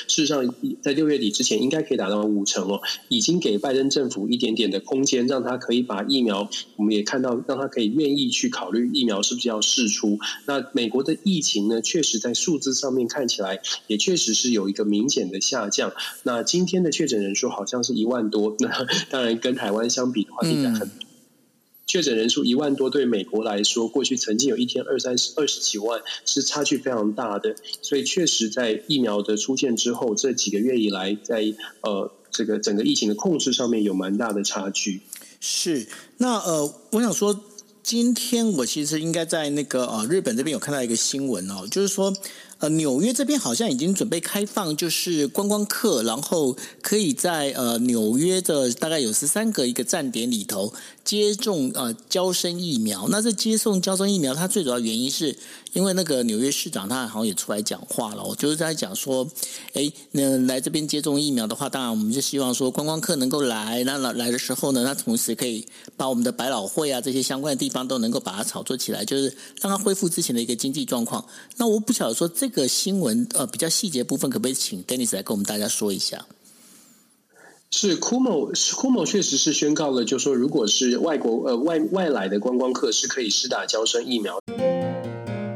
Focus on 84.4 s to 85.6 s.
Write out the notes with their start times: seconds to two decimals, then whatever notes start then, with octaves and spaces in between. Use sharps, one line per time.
84.48 A#3
84.58 F3 C4
84.81 A#2
85.04 A#2
85.27 A#2 G#3